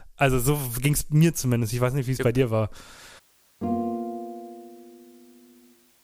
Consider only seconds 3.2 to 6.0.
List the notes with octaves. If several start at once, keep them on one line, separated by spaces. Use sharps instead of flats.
A#3 B3 F4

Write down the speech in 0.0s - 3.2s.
Also so ging es mir zumindest. Ich weiß nicht, wie es bei dir war.